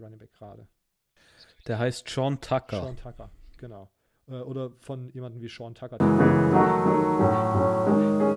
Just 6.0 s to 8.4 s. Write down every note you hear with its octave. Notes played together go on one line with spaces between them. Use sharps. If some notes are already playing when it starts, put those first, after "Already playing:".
Already playing: F#2 C#3 E3 G#3 B3
F#2 C#3 E3 G#3 B3
D#3 F#3 A3 D#4 F#4
D#3 F#3 A3 D#4 F#4
A2 F#3 C#4
A2 F#3 C#4
D#3 G#3 C#4 G#4
C#4 G#4